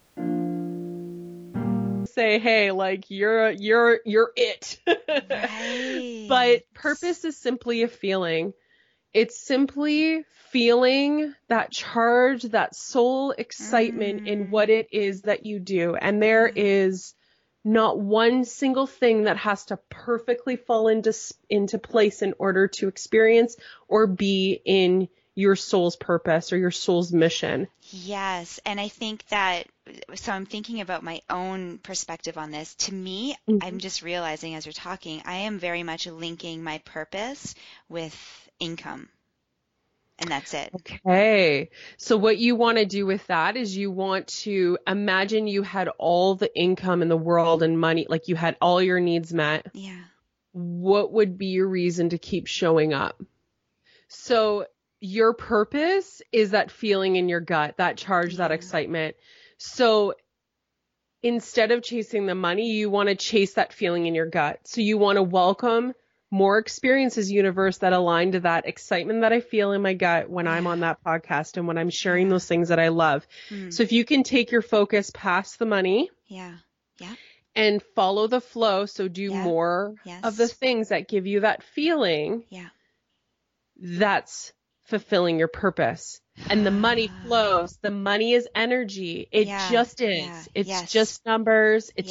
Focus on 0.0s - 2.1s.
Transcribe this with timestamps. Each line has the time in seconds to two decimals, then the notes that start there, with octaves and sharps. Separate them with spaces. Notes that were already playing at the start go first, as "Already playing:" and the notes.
0.17 F3 A#3 D4 F4
1.54 A#2 G3 A#3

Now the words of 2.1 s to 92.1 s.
say, hey, like you're, you're, you're it. Right. But purpose is simply a feeling. It's simply feeling that charge, that soul excitement in Mm. what it is that you do. And there Mm. not one single thing that has to perfectly fall into into place in order to experience or be in your soul's purpose or your soul's mission. Yes, and I think that so I'm thinking about my own perspective on this. To me, Mhm. I'm just realizing as you're talking, I am very much linking my purpose with income. And that's it. Okay. So what you want to do with that is you want to imagine you had all the income in the world and money, like you had all your needs met. Yeah. What would be your reason to keep showing up? So your purpose is that feeling in your gut, that charge, that excitement. So instead of chasing the money, you want to chase that feeling in your gut. So you want to welcome more experiences universe that align to that excitement that I feel in my gut when I'm on that podcast and when I'm sharing those things that I love. Mm. So if you can take your focus past the money Yeah. Yeah. and follow the flow, so do Yeah. more Yes. of the things that give you that feeling, Yeah. that's fulfilling your purpose. And the money flows. The money is energy. It Yeah, just is. yeah, It's yes. just numbers. It's